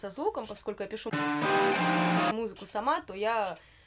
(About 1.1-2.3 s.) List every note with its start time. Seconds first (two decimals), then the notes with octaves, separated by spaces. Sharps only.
1.13 D3
1.42 B3 D#4 F4 G4 B4
1.73 F3 D4 D#4 C5 G5
2.16 D#4 F4 C#5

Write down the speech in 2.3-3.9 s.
музыку сама, то я